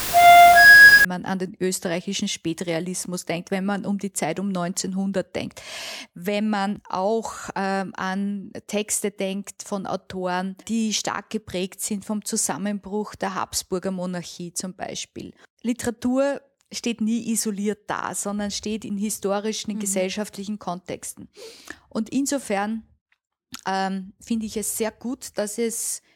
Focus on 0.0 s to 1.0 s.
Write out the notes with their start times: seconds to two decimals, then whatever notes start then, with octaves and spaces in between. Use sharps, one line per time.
0.14 F5
0.55 G#6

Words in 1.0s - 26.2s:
man an den österreichischen Spätrealismus denkt, wenn man um die Zeit um 1900 denkt, wenn man auch ähm, an Texte denkt von Autoren, die stark geprägt sind vom Zusammenbruch der Habsburger Monarchie zum Beispiel. Literatur steht nie isoliert da, sondern steht in historischen, mhm. gesellschaftlichen Kontexten. Und insofern ähm, finde ich es sehr gut, dass es